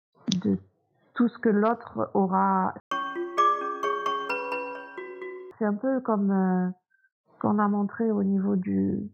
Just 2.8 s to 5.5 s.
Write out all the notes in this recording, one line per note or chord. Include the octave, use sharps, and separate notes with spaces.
C#4 C#5 C#6
F4
G#4 D5 D6
C#4
G#4 C#5 C#6
C#4 C#5 C#6
C#4 B4 B5
C#4 B4 B5
C#5
F#4
F#4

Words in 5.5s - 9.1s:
C'est un peu comme euh, qu'on a montré au niveau du,